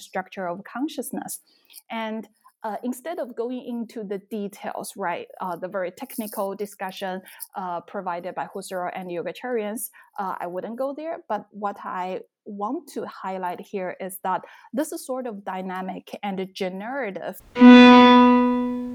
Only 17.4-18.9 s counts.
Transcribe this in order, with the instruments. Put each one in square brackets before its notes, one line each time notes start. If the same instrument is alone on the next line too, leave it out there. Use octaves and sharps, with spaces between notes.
[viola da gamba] B3